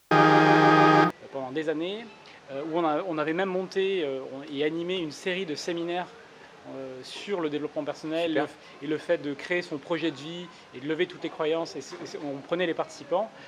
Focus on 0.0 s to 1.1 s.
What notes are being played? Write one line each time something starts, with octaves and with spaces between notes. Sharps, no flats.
D#3 F3 G4 G#4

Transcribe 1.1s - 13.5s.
pendant des années, euh, où on, a- on avait même monté on- et animé une série de séminaires euh, sur le développement personnel le- et le fait de créer son projet de vie et de lever toutes les croyances. Et on prenait les participants